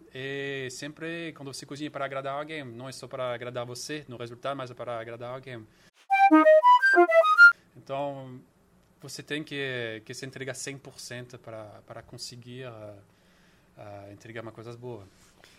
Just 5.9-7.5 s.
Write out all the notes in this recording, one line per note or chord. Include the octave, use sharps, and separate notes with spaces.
G5
D#4
D#5
B5
G6
F4
E5
D#6
F6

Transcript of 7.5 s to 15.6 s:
Então, você tem que, que se entregar 100% para, para conseguir uh, uh, entregar uma coisa boa.